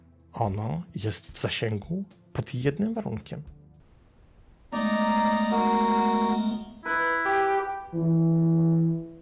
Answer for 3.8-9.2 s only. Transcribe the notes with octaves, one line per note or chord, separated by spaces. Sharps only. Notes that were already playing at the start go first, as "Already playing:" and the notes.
G#3 A3 B3 D#4 D5 A#5
F#4 A#4
E4 B4
G4
E3